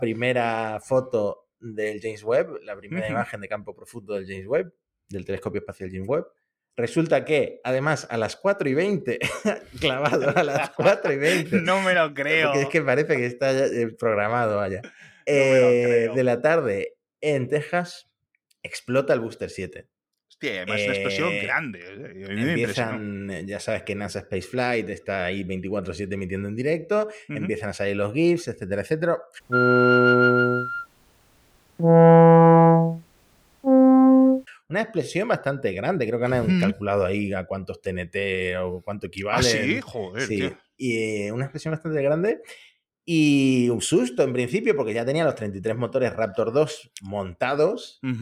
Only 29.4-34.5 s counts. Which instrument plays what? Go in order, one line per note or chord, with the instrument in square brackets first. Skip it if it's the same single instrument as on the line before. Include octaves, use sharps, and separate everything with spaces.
[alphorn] B2 [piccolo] F6
[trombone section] E3
C4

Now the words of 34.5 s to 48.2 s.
Una explosión bastante grande, creo que han calculado ahí a cuántos TNT o cuánto equivale. Ah, sí, joder, Sí, tío. y eh, una explosión bastante grande. Y un susto en principio, porque ya tenía los 33 motores Raptor 2 montados